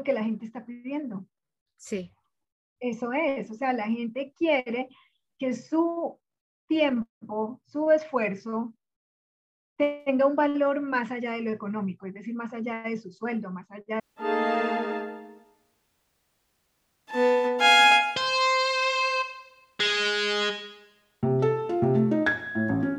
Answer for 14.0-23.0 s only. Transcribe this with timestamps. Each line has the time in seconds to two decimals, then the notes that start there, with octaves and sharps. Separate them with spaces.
14.20 A3 A#3 D#4 G#4 F5 A5
17.10 B3 A5
17.60 F5 G#5
18.17 C5
19.80 G#3
21.23 C3
21.42 A4
21.69 F4
21.82 C3
21.95 A3
22.11 D#4
22.26 G#6
22.55 A2
22.69 A1
22.83 C#4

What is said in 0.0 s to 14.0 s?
que la gente está pidiendo. Sí. Eso es, o sea, la gente quiere que su tiempo, su esfuerzo, tenga un valor más allá de lo económico, es decir, más allá de su sueldo, más allá